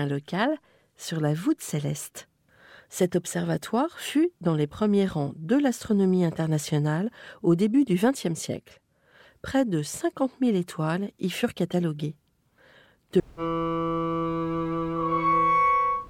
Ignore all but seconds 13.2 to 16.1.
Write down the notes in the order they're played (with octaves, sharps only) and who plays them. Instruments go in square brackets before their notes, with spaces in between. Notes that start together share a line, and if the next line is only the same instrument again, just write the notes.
[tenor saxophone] E3
[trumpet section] B4 C5 C#6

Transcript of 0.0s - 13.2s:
local sur la voûte céleste. Cet observatoire fut dans les premiers rangs de l'astronomie internationale au début du XXe siècle. Près de 50 000 étoiles y furent cataloguées. De